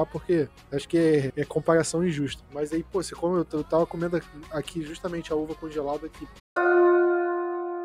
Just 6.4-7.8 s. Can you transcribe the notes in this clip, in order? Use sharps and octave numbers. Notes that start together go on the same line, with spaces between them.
F4 D#5 F#5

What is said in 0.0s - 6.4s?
porque acho que é, é comparação injusta. Mas aí, pô, você come, eu, eu tava comendo aqui justamente a uva congelada que,